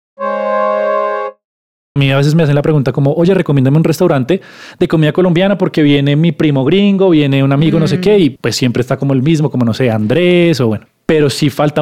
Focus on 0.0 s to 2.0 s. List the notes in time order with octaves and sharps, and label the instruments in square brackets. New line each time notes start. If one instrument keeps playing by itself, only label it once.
[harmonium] G#3 C5 C#5